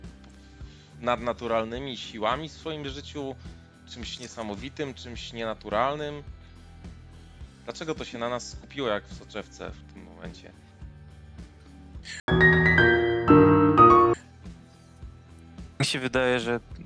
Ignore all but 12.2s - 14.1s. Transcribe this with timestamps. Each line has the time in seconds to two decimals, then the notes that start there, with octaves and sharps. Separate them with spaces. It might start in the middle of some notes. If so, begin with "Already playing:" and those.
12.28 B2 G#6
12.31 E2
12.41 A#6
12.53 A#6
12.66 B6
12.78 A#2 G6
13.27 G2 D#3 E6
13.77 A#2 D#6
13.90 C#6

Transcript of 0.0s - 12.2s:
nadnaturalnymi siłami w swoim życiu? Czymś niesamowitym, czymś nienaturalnym? Dlaczego to się na nas skupiło jak w soczewce w tym momencie?